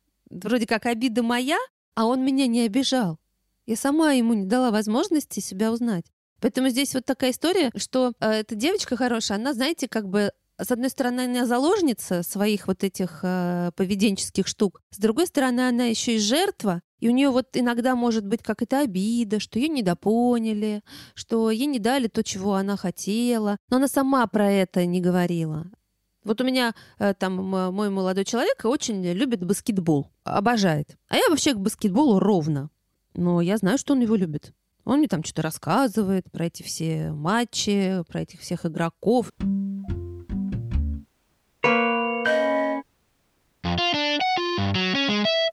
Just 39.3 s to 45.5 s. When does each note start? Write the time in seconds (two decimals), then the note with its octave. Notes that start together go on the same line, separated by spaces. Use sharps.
39.40 G3
39.88 F2 F4
40.29 G3 B3
40.52 A#2
40.71 D2 C#4
41.64 A#3 B4 C#5
42.26 C#4 D#5 B5 G6
43.65 F2
43.78 F4
43.94 D4
44.21 F#5
44.37 F4
44.58 G2
44.75 F#3
44.95 C#4
45.09 G#3
45.25 E5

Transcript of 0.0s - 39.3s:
Вроде как обида моя, а он меня не обижал. Я сама ему не дала возможности себя узнать. Поэтому здесь вот такая история, что э, эта девочка хорошая, она, знаете, как бы с одной стороны, она заложница своих вот этих э, поведенческих штук, с другой стороны, она еще и жертва, и у нее вот иногда может быть какая-то обида, что ее недопоняли, что ей не дали то, чего она хотела. Но она сама про это не говорила. Вот у меня э, там мой молодой человек очень любит баскетбол, обожает. А я вообще к баскетболу ровно. Но я знаю, что он его любит. Он мне там что-то рассказывает про эти все матчи, про этих всех игроков.